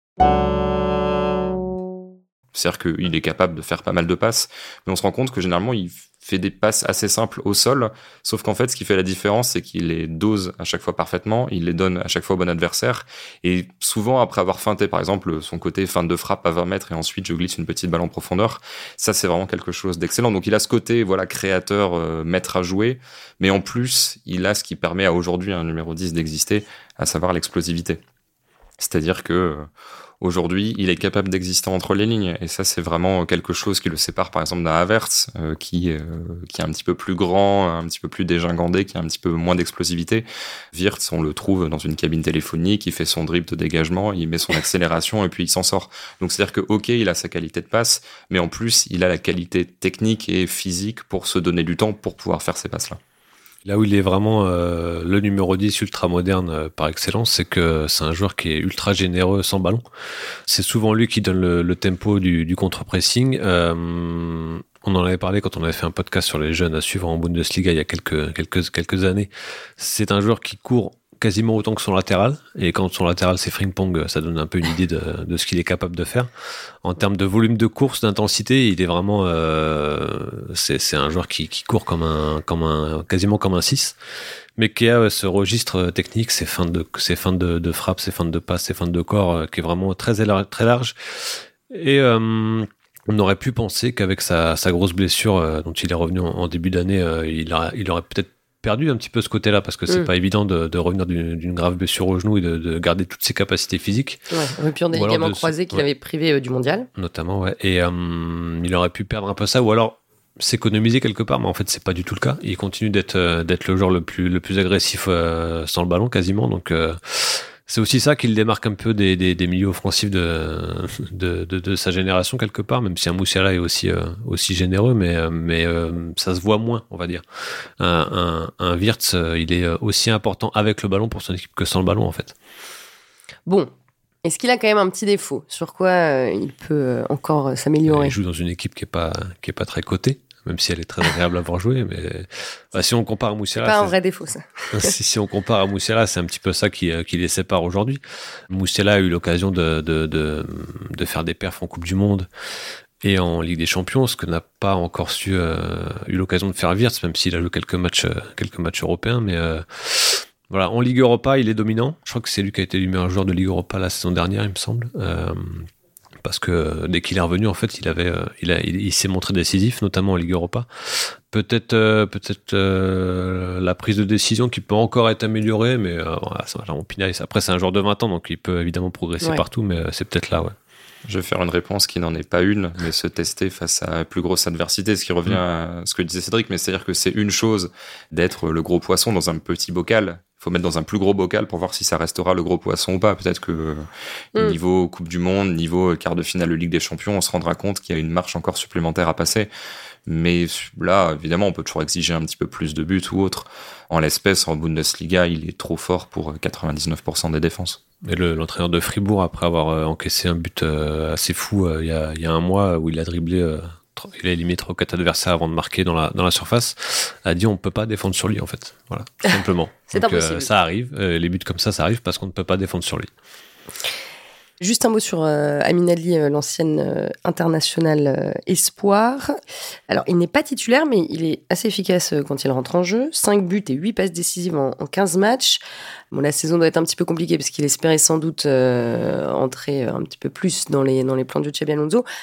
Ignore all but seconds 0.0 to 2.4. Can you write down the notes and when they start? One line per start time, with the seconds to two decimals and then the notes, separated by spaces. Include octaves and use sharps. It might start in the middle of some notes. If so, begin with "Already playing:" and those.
0.20 C#2 D3 F#3 F#5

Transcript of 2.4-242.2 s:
C'est-à-dire qu'il est capable de faire pas mal de passes, mais on se rend compte que généralement, il fait des passes assez simples au sol, sauf qu'en fait, ce qui fait la différence, c'est qu'il les dose à chaque fois parfaitement, il les donne à chaque fois au bon adversaire, et souvent, après avoir feinté, par exemple, son côté fin de frappe à 20 mètres, et ensuite je glisse une petite balle en profondeur, ça, c'est vraiment quelque chose d'excellent. Donc, il a ce côté, voilà, créateur, euh, maître à jouer, mais en plus, il a ce qui permet à aujourd'hui un numéro 10 d'exister, à savoir l'explosivité. C'est-à-dire que euh, Aujourd'hui, il est capable d'exister entre les lignes, et ça, c'est vraiment quelque chose qui le sépare, par exemple, d'un Havertz, euh, qui, euh, qui est un petit peu plus grand, un petit peu plus dégingandé, qui a un petit peu moins d'explosivité. Wirtz, on le trouve dans une cabine téléphonique, il fait son dribble de dégagement, il met son accélération, et puis il s'en sort. Donc, c'est-à-dire que, ok, il a sa qualité de passe, mais en plus, il a la qualité technique et physique pour se donner du temps pour pouvoir faire ces passes-là. Là où il est vraiment euh, le numéro 10 ultra moderne euh, par excellence, c'est que c'est un joueur qui est ultra généreux sans ballon. C'est souvent lui qui donne le, tempo du, contre-pressing. Euh, on en avait parlé quand on avait fait un podcast sur les jeunes à suivre en Bundesliga il y a quelques, quelques, quelques années. C'est un joueur qui court quasiment autant que son latéral. Et quand son latéral c'est Frimpong, ça donne un peu une idée de, ce qu'il est capable de faire. En termes de volume de course, d'intensité, il est vraiment, euh, c'est un joueur qui, court comme un, comme un, quasiment comme un 6 mais qui a ce registre technique, ses fins de, ses fins de, frappe, ses fins de passe, ses fins de corps, euh, qui est vraiment très, très large. Et euh, on aurait pu penser qu'avec sa, grosse blessure euh, dont il est revenu en, début d'année, il, il aurait peut-être perdu un petit peu ce côté-là parce que c'est mm. pas évident de, revenir d'une grave blessure au genou et de, garder toutes ses capacités physiques. Ouais, rupture des ligaments croisés qu'il avait privé euh, du mondial. Notamment, ouais. Et euh, il aurait pu perdre un peu ça ou alors s'économiser quelque part, mais en fait c'est pas du tout le cas. Il continue d'être euh, d'être le joueur le plus le plus agressif sans le ballon quasiment, donc c'est aussi ça qui le démarque un peu des, des, des milieux offensifs de, de, de, de, sa génération quelque part, même si un Moussiala est aussi, euh, aussi généreux, mais, euh, mais euh, ça se voit moins, on va dire. Un, un, un Wirtz, il est aussi important avec le ballon pour son équipe que sans le ballon en fait. Bon, est-ce qu'il a quand même un petit défaut? Sur quoi il peut encore s'améliorer? Il joue dans une équipe qui est pas qui est pas très cotée même si elle est très agréable à voir jouer. Mais bah, si on compare à Moussiala, pas un vrai défaut ça. si, si, on compare à Moussiala, c'est un petit peu ça qui, euh, qui les sépare aujourd'hui. Moussiala a eu l'occasion de, de, de, de, faire des perfs en Coupe du Monde et en Ligue des Champions, ce que n'a pas encore su euh, eu l'occasion de faire Wirtz, même s'il a joué quelques matchs euh, quelques matchs européens, mais voilà, en Ligue Europa, il est dominant. Je crois que c'est lui qui a été le meilleur joueur de Ligue Europa la saison dernière, il me semble parce que dès qu'il est revenu, en fait, il avait, euh, il, a, il, s'est montré décisif, notamment en Ligue Europa. Peut-être, euh, peut-être euh, la prise de décision qui peut encore être améliorée, mais voilà, ça, on. Après, c'est un joueur de 20 ans, donc il peut évidemment progresser partout, mais c'est peut-être là, ouais. Je vais faire une réponse qui n'en est pas une, mais se tester face à plus grosse adversité, ce qui revient mm. à ce que disait Cédric, mais c'est-à-dire que c'est une chose d'être le gros poisson dans un petit bocal, faut mettre dans un plus gros bocal pour voir si ça restera le gros poisson ou pas. Peut-être que mm. niveau Coupe du Monde, niveau quart de finale de Ligue des Champions, on se rendra compte qu'il y a une marche encore supplémentaire à passer. Mais là, évidemment, on peut toujours exiger un petit peu plus de buts ou autre. En l'espèce, en Bundesliga, il est trop fort pour 99% des défenses. Et l'entraîneur de Fribourg, après avoir encaissé un but assez fou il y, a, il, y a, un mois où il a dribblé il a éliminé trois ou quatre adversaires avant de marquer dans la, dans la surface, a dit on ne peut pas défendre sur lui en fait. Voilà, tout simplement. C'est impossible. ça arrive, les buts comme ça, ça arrive parce qu'on ne peut pas défendre sur lui. Juste un mot sur euh, Amin Ali, euh, l'ancienne euh, internationale espoir. Alors, il n'est pas titulaire, mais il est assez efficace quand il rentre en jeu. 5 buts et 8 passes décisives en, 15 matchs. Bon, la saison doit être un petit peu compliquée parce qu'il espérait sans doute entrer un petit peu plus dans les, dans les plans de Xabi Alonso,